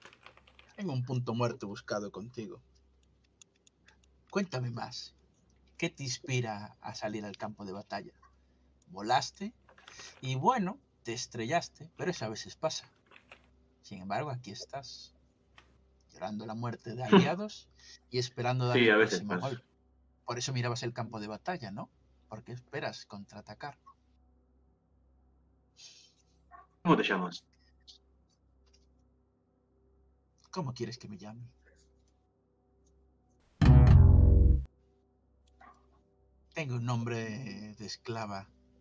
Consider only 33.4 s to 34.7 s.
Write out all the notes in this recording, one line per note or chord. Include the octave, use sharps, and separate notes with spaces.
C#2 B2
F1 C2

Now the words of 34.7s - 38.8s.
Tengo un nombre de esclava